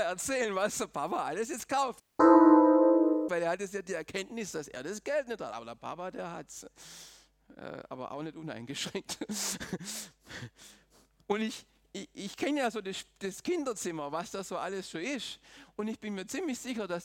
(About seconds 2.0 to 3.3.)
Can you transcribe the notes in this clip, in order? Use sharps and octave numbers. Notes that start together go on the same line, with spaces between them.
D#4 E4 A4 B4 C5 D#5